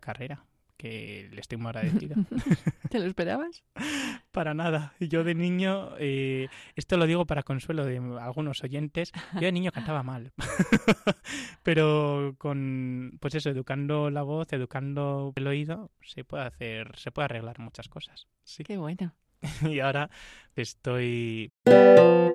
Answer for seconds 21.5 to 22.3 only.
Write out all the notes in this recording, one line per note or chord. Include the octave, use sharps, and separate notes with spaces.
G3 B3
F3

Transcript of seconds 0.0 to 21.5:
carrera que le estoy muy agradecido. ¿Te lo esperabas? Para nada. Yo de niño, eh, esto lo digo para consuelo de algunos oyentes, yo de niño cantaba mal. Pero con, pues eso, educando la voz, educando el oído, se puede hacer, se puede arreglar muchas cosas. Sí. Qué bueno. y ahora estoy